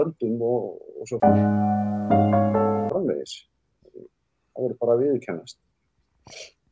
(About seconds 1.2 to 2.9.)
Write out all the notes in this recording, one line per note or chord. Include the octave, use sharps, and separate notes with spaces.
G#2 G#3 D5 F#5
G#2 G#3 C#5 F5
C#5 F5
A4 C#5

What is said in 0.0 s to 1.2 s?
löndum og, svo